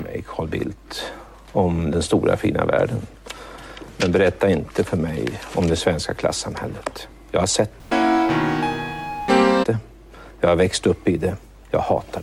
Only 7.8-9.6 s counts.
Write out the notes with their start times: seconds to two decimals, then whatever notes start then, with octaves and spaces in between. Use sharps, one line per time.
7.91 A#3 C#4 E4 F#5
8.29 B2 D#3
8.63 G#5
9.28 G3 A#3 C4 G4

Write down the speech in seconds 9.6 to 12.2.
det, jag har växt upp i det, jag hatar